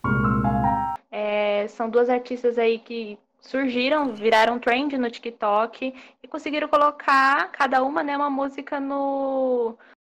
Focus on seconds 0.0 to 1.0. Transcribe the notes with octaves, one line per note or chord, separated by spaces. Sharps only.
C2 A#2 G#3 C#6 F6
C6 E6
F5 G#5
G5 A#5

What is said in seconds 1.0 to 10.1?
é, são duas artistas aí que surgiram, viraram trend no TikTok e conseguiram colocar cada uma, né, uma música no